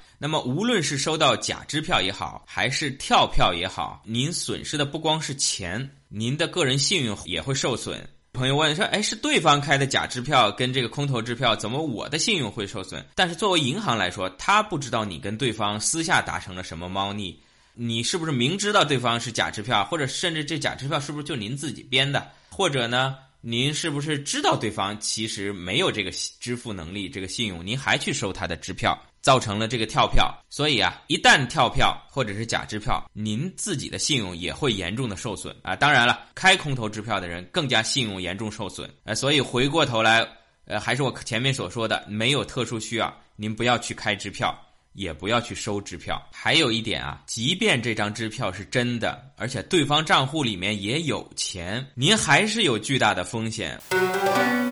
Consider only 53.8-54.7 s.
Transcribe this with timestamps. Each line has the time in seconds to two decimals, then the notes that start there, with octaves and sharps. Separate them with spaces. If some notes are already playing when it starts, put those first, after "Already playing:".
53.91 F#3
54.14 G3
54.26 D4
54.35 B3 C#4